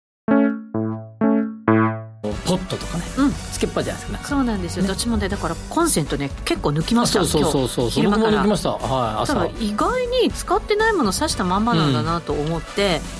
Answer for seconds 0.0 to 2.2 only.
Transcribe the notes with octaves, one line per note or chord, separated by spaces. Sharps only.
A3 C#4
A2
A3 C#4
A2